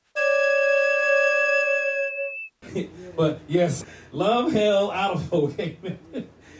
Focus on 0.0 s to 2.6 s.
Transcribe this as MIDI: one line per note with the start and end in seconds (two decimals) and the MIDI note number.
0.16 2.27 73
0.16 2.01 74
0.16 2.08 92
0.16 2.46 100